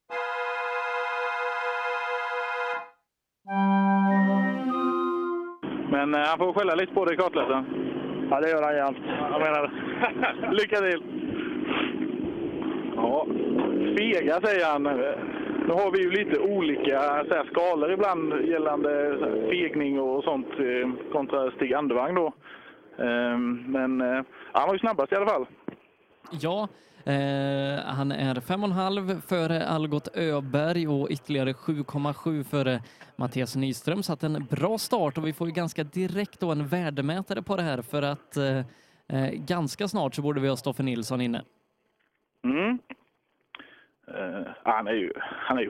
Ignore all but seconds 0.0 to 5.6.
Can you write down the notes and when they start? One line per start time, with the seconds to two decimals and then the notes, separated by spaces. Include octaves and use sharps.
0.11 B4 F5 G#5 A5 C6 D#6
3.47 G3 G5
4.11 C4 A#6
4.70 F4 D#6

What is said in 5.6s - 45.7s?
Men eh, han får skälla lite på dig i kartläsaren. Ja, det gör han jämt. Jag menar. Lycka till! Ja, fega säger han. Nu har vi ju lite olika så här, skalor ibland gällande så här, fegning och sånt eh, kontra Stig Andevang då. Ehm, men eh, han var ju snabbast i alla fall. Ja, eh, han är fem och en halv före Algot Öberg och ytterligare 7,7 före Mattias Nyström. Så att en bra start och vi får ju ganska direkt då en värdemätare på det här för att eh, eh ganska snart så borde vi ha Stoffe Nilsson inne. Mm. Eh, han, är ju, han är ju